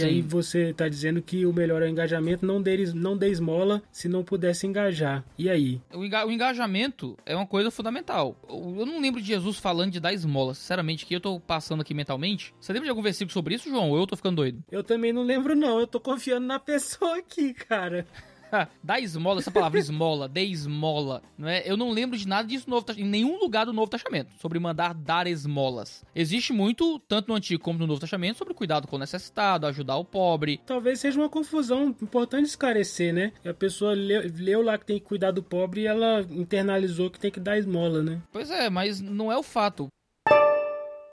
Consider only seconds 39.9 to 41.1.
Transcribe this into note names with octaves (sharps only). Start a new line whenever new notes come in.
D5 A5